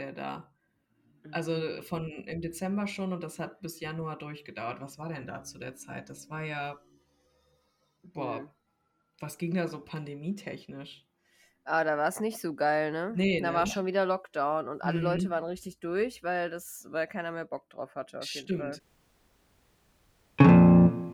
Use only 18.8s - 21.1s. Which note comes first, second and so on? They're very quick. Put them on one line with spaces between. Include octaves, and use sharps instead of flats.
C#3 F2 A#2